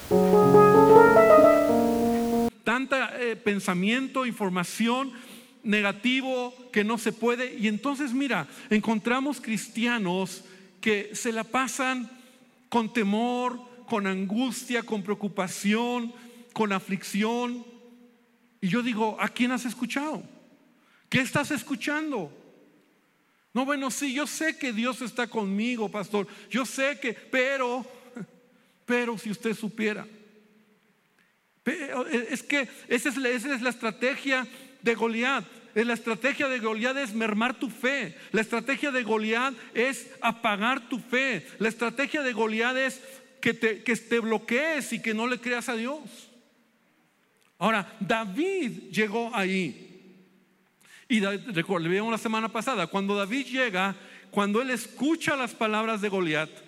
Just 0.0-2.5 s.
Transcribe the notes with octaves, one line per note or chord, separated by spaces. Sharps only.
F#3 G#4
G#4
C#3
G#4
C#4 A4
A4
A#4
A3
E5
D#5
D4
E5
A#3
A#3
A#3